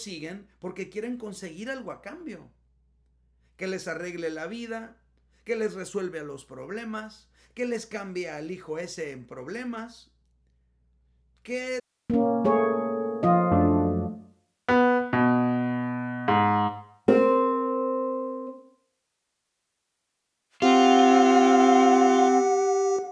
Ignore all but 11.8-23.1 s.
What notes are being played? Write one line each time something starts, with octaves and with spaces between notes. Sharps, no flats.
A#3 C#4
A3 G#4 C#5
F3 F4 D#5
F#2 A3 D4
B3
B2
G#2
C4 A#4 C5
C4 F4 G4 F#5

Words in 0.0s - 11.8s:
siguen porque quieren conseguir algo a cambio. Que les arregle la vida, que les resuelve los problemas, que les cambie al hijo ese en problemas, que